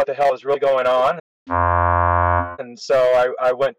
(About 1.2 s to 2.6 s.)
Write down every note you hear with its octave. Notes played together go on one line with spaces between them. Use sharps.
F2